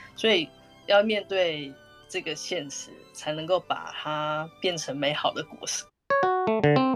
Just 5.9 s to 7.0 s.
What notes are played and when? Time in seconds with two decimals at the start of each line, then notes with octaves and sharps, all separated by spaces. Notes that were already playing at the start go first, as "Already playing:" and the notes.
6.10 C#5
6.23 F#4
6.47 A3
6.64 D3
6.76 C4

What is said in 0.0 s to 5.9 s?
所以要面对这个现实，才能够把它变成美好的果实。